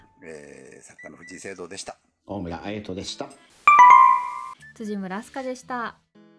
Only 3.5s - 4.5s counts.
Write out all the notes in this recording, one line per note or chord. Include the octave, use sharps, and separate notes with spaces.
D6
B5
C6